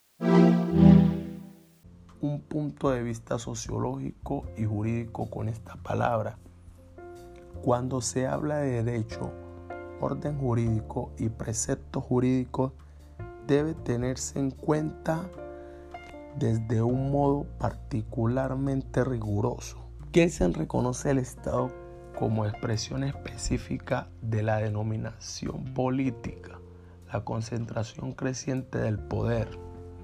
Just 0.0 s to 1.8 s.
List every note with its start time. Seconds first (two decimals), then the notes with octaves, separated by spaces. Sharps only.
0.19 F3 A#3 E4 G4
0.70 E2 E3 G3